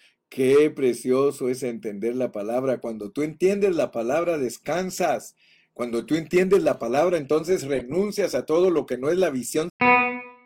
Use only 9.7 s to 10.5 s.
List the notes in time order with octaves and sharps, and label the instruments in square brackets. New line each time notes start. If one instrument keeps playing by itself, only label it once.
[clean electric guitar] B3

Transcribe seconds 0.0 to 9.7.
Qué precioso es entender la palabra. Cuando tú entiendes la palabra, descansas. Cuando tú entiendes la palabra, entonces renuncias a todo lo que no es la visión